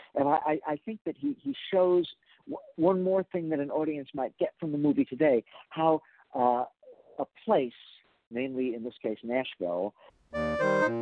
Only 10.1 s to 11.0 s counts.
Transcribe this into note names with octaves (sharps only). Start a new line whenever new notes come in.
D#2 D5
D#3 G3 C5
D#4
A#2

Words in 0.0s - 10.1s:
And I, I think that he, he shows one more thing that an audience might get from the movie today how uh, a place, namely in this case Nashville,